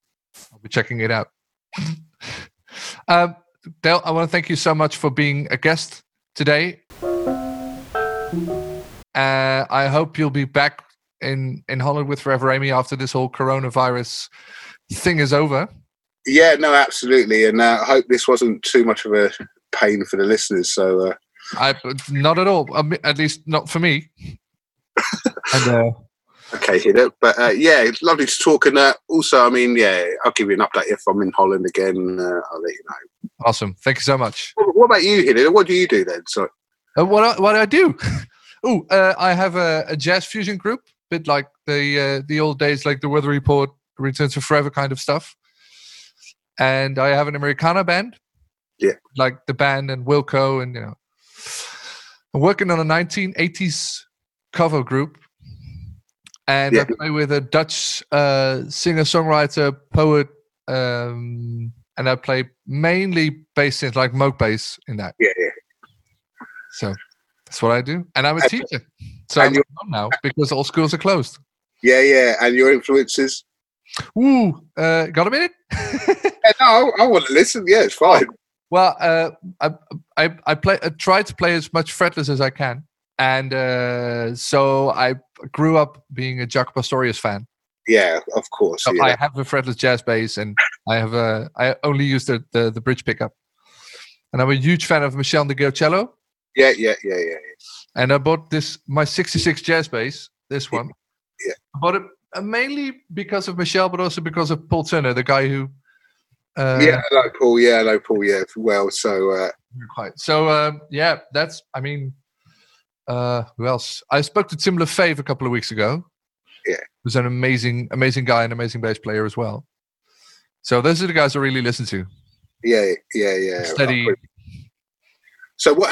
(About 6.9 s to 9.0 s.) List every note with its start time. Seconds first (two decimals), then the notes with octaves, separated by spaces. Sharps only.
7.02 F4 C#5 D#5
7.26 C4 C5 E5 F#5
7.95 A4 E5 F#5 E6 G6
8.32 F3 E4
8.48 D#2 F#4 D#5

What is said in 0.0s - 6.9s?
I'll be checking it out. um, Dale, I want to thank you so much for being a guest today.